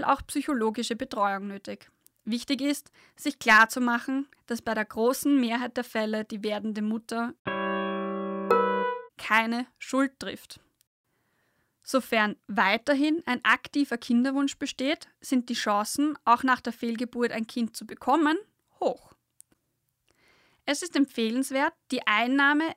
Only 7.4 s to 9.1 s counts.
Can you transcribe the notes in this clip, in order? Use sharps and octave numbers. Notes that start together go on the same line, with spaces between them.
G3 E4 C#5
A#4 B4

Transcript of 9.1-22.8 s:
keine Schuld trifft. Sofern weiterhin ein aktiver Kinderwunsch besteht, sind die Chancen, auch nach der Fehlgeburt ein Kind zu bekommen, hoch. Es ist empfehlenswert, die Einnahme